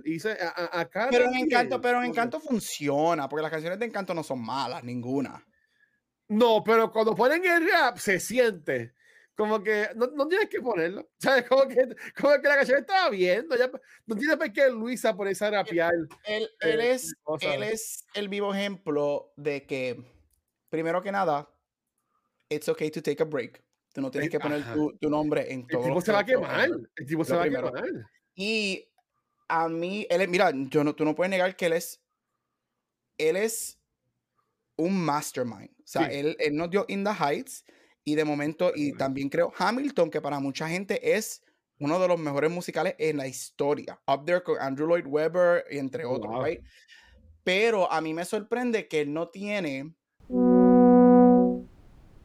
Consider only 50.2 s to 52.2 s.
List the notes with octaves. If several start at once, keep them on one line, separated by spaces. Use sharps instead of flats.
F#3 B3